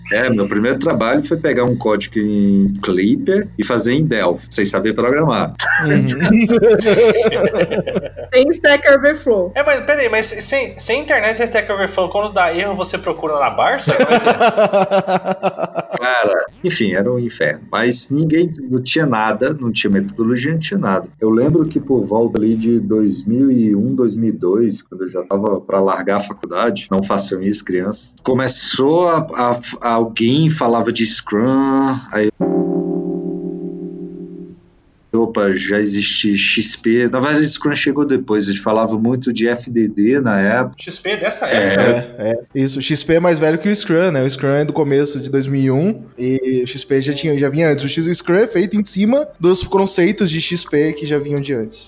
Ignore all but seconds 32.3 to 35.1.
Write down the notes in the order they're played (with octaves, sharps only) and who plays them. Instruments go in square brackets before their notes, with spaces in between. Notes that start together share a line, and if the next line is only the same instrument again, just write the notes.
[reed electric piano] F3 F#3 C#4 D#4 F4 G4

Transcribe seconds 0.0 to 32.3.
É, meu primeiro trabalho foi pegar um código em Clipper e fazer em Delphi, sem saber programar. Uhum. sem Stack Overflow. É, mas peraí, mas sem, sem internet, sem Stack Overflow, quando dá erro, você procura na Barça? É é? Cara, enfim, era um inferno. Mas ninguém, não tinha nada, não tinha metodologia, não tinha nada. Eu lembro que por volta ali de 2001, 2002, quando eu já tava para largar a faculdade, não façam isso, crianças, começou a, a, a, alguém falava de Scrum, aí